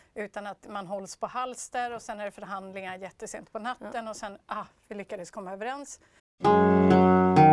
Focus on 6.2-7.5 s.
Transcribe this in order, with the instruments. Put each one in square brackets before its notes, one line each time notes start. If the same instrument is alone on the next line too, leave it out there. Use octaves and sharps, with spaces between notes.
[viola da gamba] F#2 [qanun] G#3
[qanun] F#3
D#3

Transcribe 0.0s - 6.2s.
utan att man hålls på halster och sen är det förhandlingar jättesent på natten mm. och sen, ah, vi lyckades komma överens.